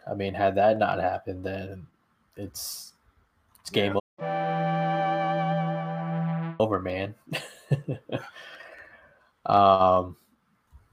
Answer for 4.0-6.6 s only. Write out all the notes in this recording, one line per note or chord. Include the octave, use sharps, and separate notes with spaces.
E3 D5 G5